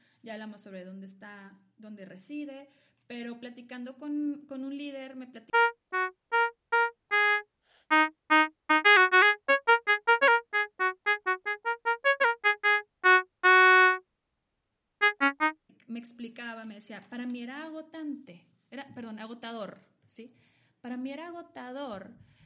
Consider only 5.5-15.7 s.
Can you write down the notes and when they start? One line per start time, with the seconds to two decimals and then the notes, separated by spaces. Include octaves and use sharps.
5.54 A#4
5.93 F#4
6.33 A#4
6.73 A#4
7.12 G#4
7.91 D#4
8.30 D#4
8.70 D#4
8.85 G#4
8.97 F#4
9.12 F#4
9.22 G#4
9.49 C#5
9.68 A#4
9.88 G#4
10.08 A#4
10.22 C#5
10.28 A#4
10.54 G#4
10.80 F#4
11.07 G#4
11.27 F#4
11.46 G#4
11.66 A#4
11.86 A#4
12.05 C#5
12.21 C#5
12.24 A#4
12.44 G#4
12.64 G#4
13.04 F#4
13.44 F#4
15.02 G#4
15.21 C#4
15.41 D#4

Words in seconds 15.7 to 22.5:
me explicaba, me decía, para mí era agotante, era, perdón, agotador ¿sí? Para mí era agotador